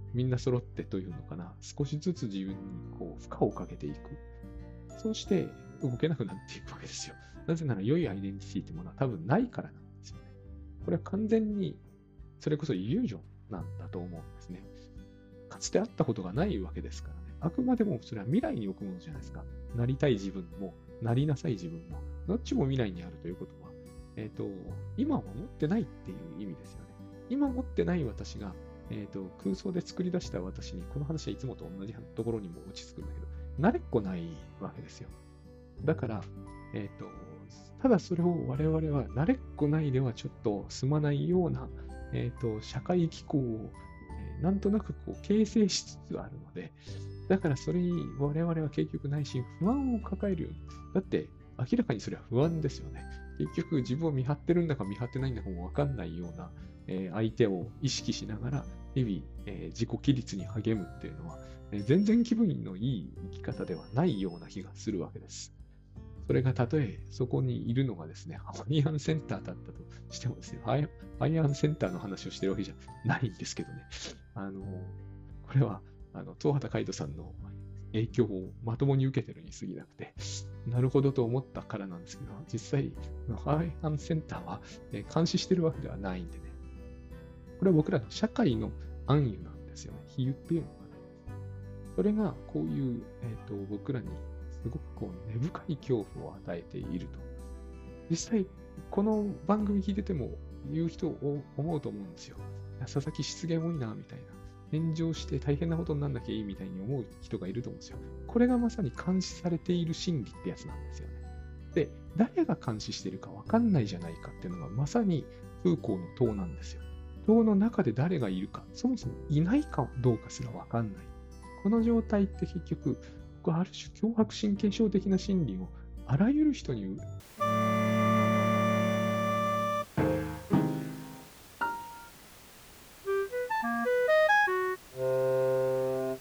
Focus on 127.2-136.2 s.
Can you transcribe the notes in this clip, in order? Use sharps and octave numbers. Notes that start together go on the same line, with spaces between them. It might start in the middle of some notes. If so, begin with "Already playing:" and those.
A2 F#3 D5 D6
D#2 G#2 A4 C5
C3 D#3 E3 G#3
A#5 F6
G4
B4
A5
A#3
B4
D#5
G#5
F#4
C3